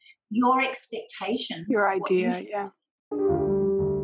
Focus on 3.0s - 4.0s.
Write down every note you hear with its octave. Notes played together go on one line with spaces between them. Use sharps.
D4 G#4
G4
D2 F4
G4
G3
G3
D2